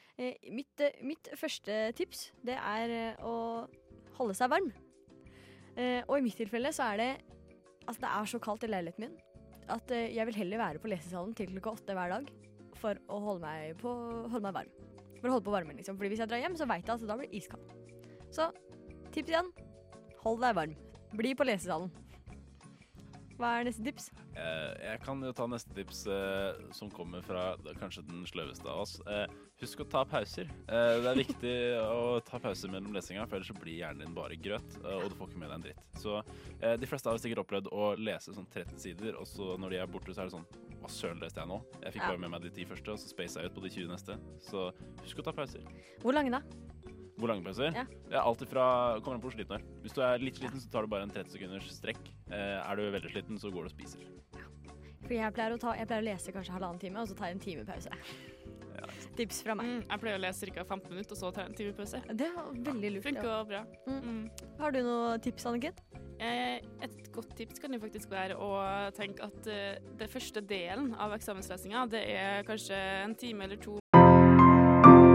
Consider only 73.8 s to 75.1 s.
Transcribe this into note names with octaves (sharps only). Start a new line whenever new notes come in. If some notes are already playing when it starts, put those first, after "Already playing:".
F2 C3 F3 B5
C6
F2 C3 F3 D6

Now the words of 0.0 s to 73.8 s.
Eh, mitt, mitt første tips, det er å holde seg varm. Og i mitt tilfelle så er det Altså, det er så kaldt i leiligheten min at jeg vil heller være på lesesalen til klokka åtte hver dag for å holde meg, på, holde meg varm. For å holde på varmen, liksom. Fordi hvis jeg drar hjem, så veit jeg at da blir det iskaldt. Så tips igjen. Hold deg varm. Bli på lesesalen. Hva er neste tips? Eh, jeg kan jo ta neste tips, eh, som kommer fra kanskje den sløveste av oss. Husk å ta pauser. Eh, det er viktig å ta pauser mellom lesinga, for ellers så blir hjernen din bare grøt, eh, og du får ikke med deg en dritt. Så eh, de fleste har sikkert opplevd å lese sånn 13 sider, og så når de er borte, så er det sånn Hva søren leste jeg nå? Jeg fikk Ja. bare med meg de ti første, og så spacer jeg ut på de 20 neste. Så husk å ta pauser. Hvor lange da? Hvor lange pauser? Ja. Er alltid fra Kommer an på hvor sliten du er. Hvis du er litt sliten, så tar du bare en 30 sekunders strekk. Er du veldig sliten, så går du og spiser. For jeg pleier, ta, jeg pleier å lese kanskje halvannen time, og så tar jeg en time pause. Tips fra meg. Mm, jeg pleier å lese ca. 15 minutter, og så tar jeg en time pause. Det var veldig lurt. Funker ja. bra. Mm. Har du noen tips, Anniken? Eh, Et godt tips kan jo faktisk være å tenke at eh, det første delen av eksamenslesinga, det er kanskje en time eller to